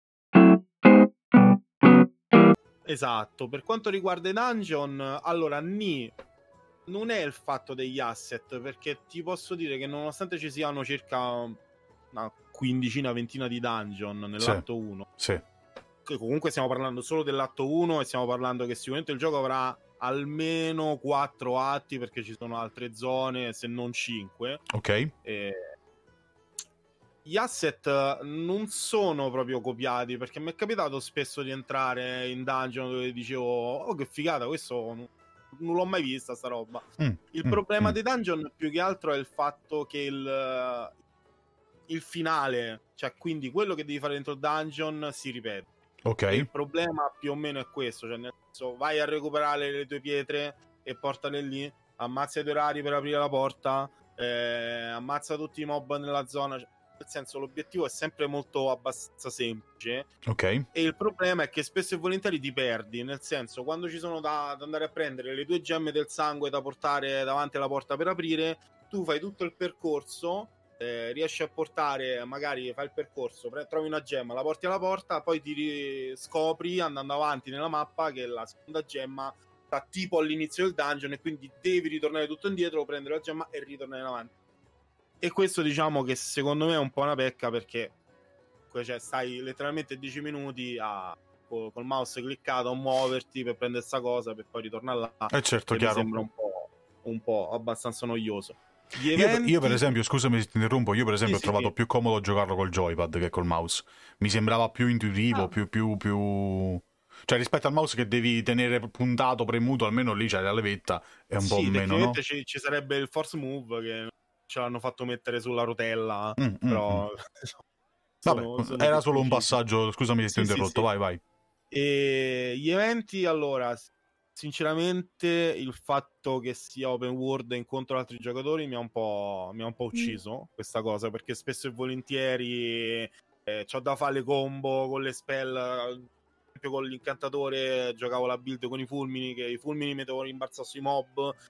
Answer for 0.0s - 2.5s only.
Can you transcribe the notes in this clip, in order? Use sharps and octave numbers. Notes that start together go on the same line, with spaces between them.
F#3 A3 C4 E4
G#3 B3 D#4 G4 C5
B2 G3 B3
C#3 F#3 B3
E3 G3 A#3